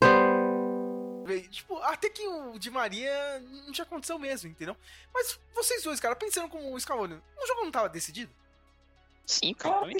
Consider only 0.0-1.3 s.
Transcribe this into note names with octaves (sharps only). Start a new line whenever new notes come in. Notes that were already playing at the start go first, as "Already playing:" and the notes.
G3 B3 C5